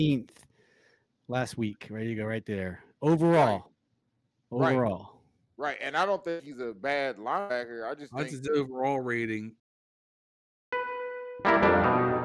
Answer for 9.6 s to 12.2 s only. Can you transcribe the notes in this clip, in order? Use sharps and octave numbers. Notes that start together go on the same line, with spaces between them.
B4
G3 A#3 E4 A#4
F2 G3 D4
B2 D#4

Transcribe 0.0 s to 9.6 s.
115th last week. There you go, right there. Overall. Right. Overall. Right, and I don't think he's a bad linebacker. I just What's think his overall rating?